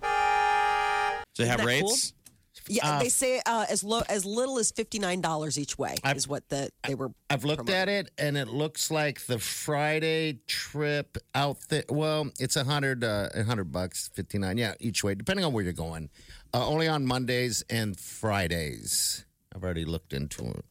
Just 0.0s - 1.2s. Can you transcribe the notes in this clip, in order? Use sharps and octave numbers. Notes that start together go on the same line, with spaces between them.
G#4 A#4 D5 G5 G#5 A#5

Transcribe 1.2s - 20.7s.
Do they have rates? cool? Yeah, they say uh, as low as little as fifty nine dollars each way I've- is what the they were. I've looked at it and it looks like the Friday trip out there. Well, it's a hundred, uh, a hundred bucks, fifty nine, yeah, each way, depending on where you're going. Uh, only on Mondays and Fridays. I've already looked into it.